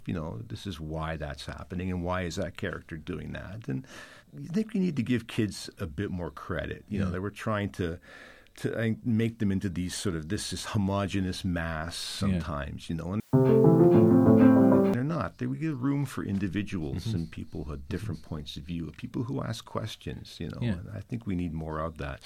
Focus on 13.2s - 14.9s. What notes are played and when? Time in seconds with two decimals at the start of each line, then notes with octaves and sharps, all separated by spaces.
13.33 C3
13.49 A3
13.64 E3
13.79 F3
13.94 A2
14.11 C4
14.26 A2
14.41 C4
14.56 G3
14.72 G3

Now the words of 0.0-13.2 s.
You know, this is why that's happening, and why is that character doing that? And I think we need to give kids a bit more credit. You know, that we're trying to. To make them into these sort of this is homogenous mass sometimes, you know, and